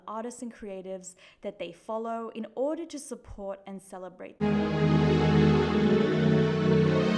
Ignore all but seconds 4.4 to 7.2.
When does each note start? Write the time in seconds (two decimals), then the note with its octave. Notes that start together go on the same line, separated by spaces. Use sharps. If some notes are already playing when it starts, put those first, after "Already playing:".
Already playing: E2 D#3 G#3 G#4
4.80 F#4 A4
5.65 F#2 D#3 F#3 A3 F#4 A4
6.79 C5 D#5